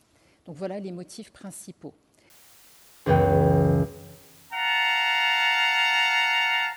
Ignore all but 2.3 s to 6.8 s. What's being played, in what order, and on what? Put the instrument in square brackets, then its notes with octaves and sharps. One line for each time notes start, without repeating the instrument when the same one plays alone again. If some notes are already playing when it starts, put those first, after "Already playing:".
[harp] C#2 F#2 E3 B3 G5
[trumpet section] F5 F#5 A5 A#5